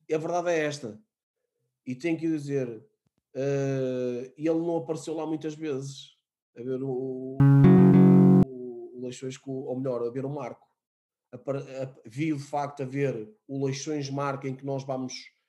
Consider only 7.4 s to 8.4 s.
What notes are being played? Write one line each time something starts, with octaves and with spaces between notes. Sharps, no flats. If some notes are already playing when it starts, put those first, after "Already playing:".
Already playing: C#3
F#3
C#3
F#3